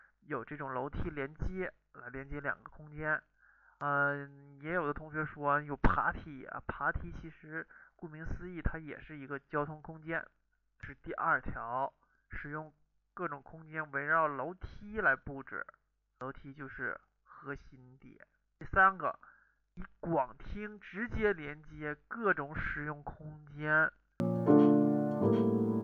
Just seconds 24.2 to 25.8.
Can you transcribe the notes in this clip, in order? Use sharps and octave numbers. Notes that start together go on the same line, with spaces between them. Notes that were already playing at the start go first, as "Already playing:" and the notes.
Already playing: A#2 F3 C#4
D3 A3 D4 F4 A4
A2 G3 A#3 E4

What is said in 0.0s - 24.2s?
有这种楼梯连接来连接两个空间，嗯，也有的同学说有爬梯啊，爬梯其实顾名思义，它也是一个交通空间，是第二条，使用各种空间围绕楼梯来布置，楼梯就是核心点。第三个，以广厅直接连接各种使用空间